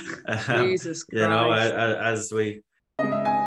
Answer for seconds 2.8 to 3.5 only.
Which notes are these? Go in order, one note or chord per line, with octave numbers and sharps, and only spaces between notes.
C#3 G#3 D#5
E5
G#5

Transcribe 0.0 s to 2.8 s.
um, Jesus Christ. you know, as we